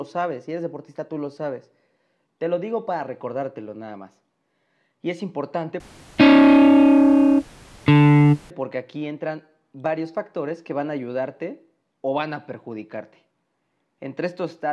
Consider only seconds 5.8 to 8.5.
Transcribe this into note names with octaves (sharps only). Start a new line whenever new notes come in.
C#4 D#4
D3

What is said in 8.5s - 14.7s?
porque aquí entran varios factores que van a ayudarte o van a perjudicarte. Entre estos está